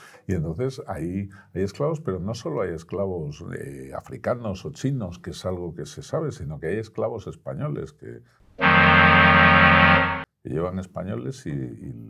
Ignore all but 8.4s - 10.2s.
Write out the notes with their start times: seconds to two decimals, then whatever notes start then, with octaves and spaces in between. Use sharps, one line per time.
8.60 F2 D#3 F3 F#3 A3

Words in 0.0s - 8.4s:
Y entonces ahí hay esclavos, pero no solo hay esclavos eh, africanos o chinos, que es algo que se sabe, sino que hay esclavos españoles que